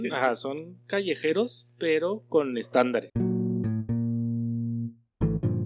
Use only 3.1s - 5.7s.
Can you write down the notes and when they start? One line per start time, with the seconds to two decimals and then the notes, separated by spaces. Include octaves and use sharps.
3.16 A#2 F#3
3.64 A2
3.89 A#2
5.21 G#1 D3 E3 A3
5.43 G2 A#2 D3 F3